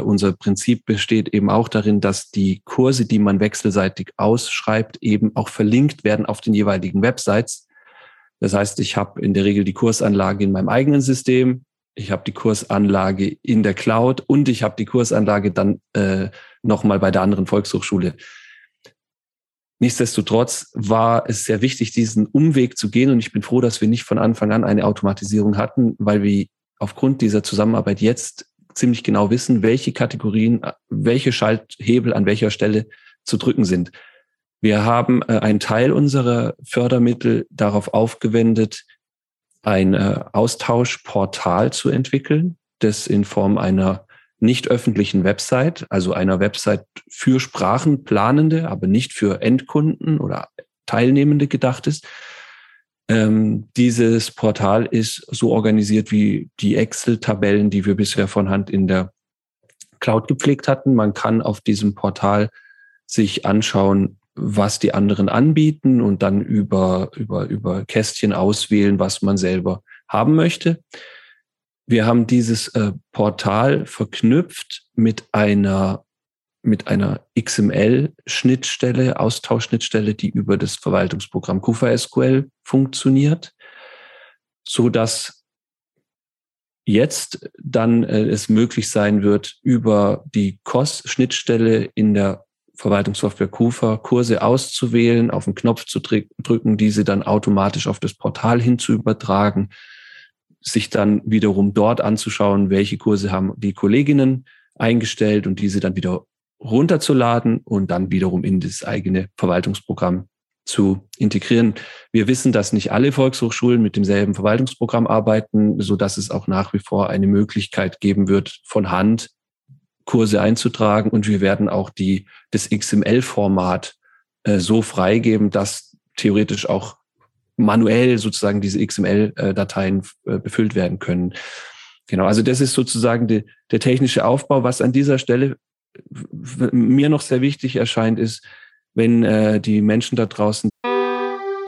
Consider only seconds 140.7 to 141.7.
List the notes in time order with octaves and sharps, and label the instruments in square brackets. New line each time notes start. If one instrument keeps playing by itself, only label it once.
[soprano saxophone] B3 [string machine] G4